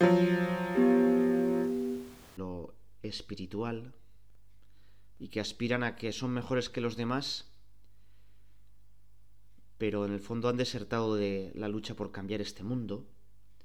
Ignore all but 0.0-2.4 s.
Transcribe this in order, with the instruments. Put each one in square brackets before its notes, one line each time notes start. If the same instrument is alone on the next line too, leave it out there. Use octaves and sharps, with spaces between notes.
[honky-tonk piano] F3 F#3
[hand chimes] B3 G4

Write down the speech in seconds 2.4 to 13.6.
lo espiritual y que aspiran a que son mejores que los demás pero en el fondo han desertado de la lucha por cambiar este mundo,